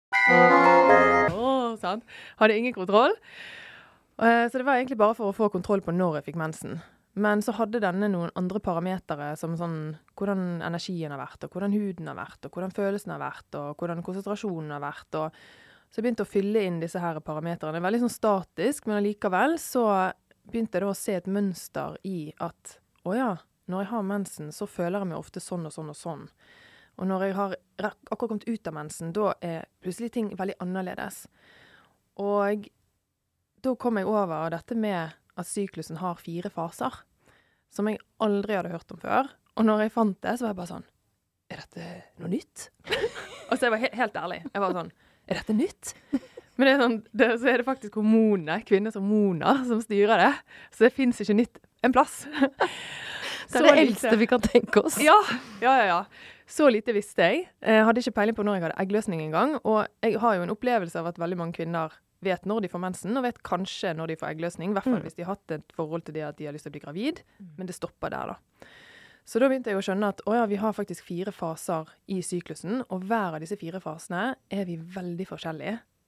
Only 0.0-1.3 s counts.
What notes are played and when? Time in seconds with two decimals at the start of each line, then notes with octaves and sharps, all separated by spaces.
0.13 G5 B5 F#6 B6 C7
0.28 F3 B3
0.49 C#4 F4
0.64 C5 A#5 C7
0.89 F2 G#4 D#5 F5 G#6